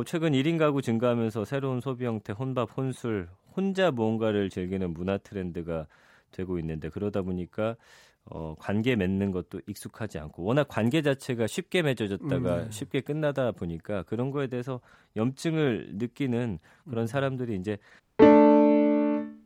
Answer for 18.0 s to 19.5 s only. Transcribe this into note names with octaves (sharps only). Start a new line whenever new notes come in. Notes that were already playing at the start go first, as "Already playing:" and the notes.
A3 D4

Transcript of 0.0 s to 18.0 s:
최근 1인 가구 증가하면서 새로운 소비 형태, 혼밥, 혼술, 혼자 무언가를 즐기는 문화 트렌드가 되고 있는데 그러다 보니까 어, 관계 맺는 것도 익숙하지 않고 워낙 관계 자체가 쉽게 맺어졌다가 음, 네. 쉽게 끝나다 보니까 그런 거에 대해서 염증을 느끼는 그런 음. 사람들이 이제